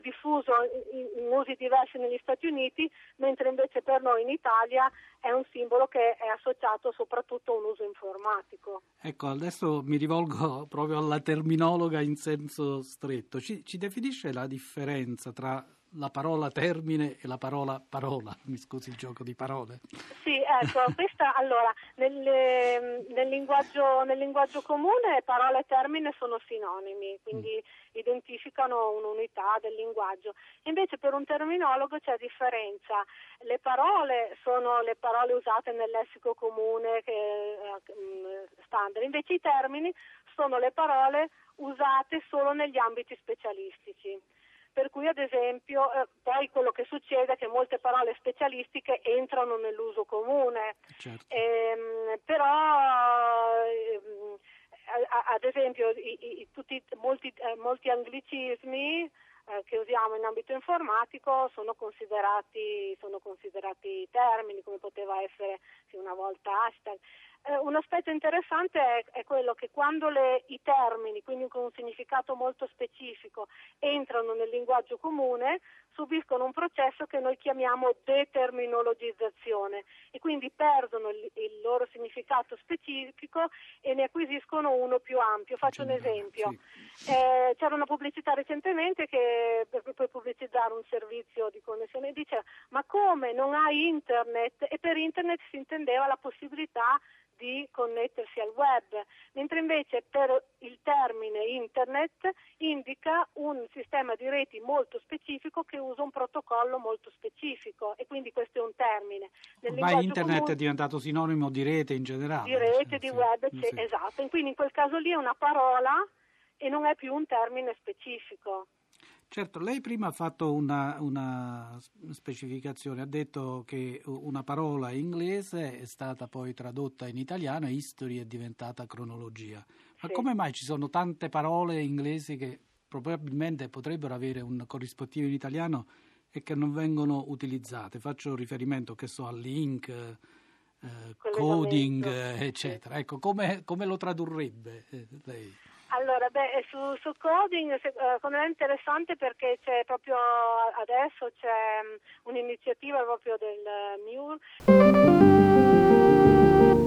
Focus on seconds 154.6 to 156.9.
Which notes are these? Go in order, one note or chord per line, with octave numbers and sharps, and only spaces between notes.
G3 C5
C4 D5
D5
D3
F4
G2 G4
G3
C4
F3
A#3
D3
D2
F3
A#3